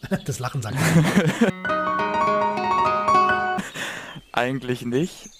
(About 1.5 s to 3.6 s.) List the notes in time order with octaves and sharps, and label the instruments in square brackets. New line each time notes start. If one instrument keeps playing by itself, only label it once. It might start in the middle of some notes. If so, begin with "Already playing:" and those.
Already playing: [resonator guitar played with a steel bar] F#3
[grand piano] F#6
[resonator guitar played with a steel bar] D#4 [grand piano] D#6
[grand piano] C#6
[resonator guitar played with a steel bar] G#3 [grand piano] A#5
[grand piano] A#5
C#6
[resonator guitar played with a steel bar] G#3
[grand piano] A#5
[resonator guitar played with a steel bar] F#4
[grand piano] A#5
C#6
A#5
[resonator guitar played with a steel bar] G#3 [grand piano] D#6
[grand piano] C#6
[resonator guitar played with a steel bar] F#4
[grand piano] F#6